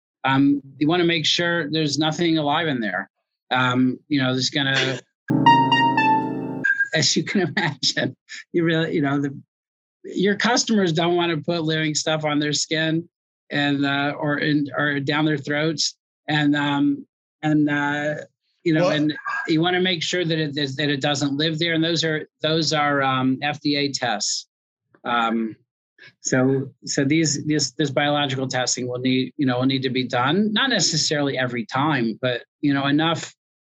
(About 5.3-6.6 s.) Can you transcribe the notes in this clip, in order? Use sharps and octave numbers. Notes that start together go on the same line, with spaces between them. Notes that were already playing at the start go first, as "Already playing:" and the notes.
Already playing: C3 D#3 F#3 A3 C#4
A#5
A#5
A5